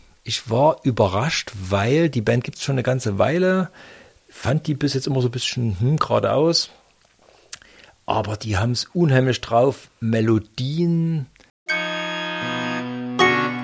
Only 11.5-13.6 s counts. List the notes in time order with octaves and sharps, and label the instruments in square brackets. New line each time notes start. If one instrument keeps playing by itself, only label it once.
[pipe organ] F3 D#4 G#6 [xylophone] G6 C#7
[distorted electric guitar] B2
[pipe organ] D3 C#4 D4 [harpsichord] F#4 G#4 [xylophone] C#6 A#6 C#7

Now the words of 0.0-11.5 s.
Ich war überrascht, weil die Band gibt es schon eine ganze Weile. Fand die bis jetzt immer so ein bisschen hm, geradeaus. Aber die haben es unheimlich drauf, Melodien